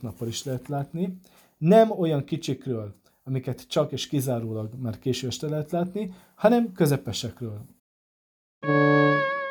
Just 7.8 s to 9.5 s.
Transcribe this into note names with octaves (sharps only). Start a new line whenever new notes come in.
D3 C#5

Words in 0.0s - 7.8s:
nappal is lehet látni, nem olyan kicsikről, amiket csak és kizárólag már késő este lehet látni, hanem közepesekről.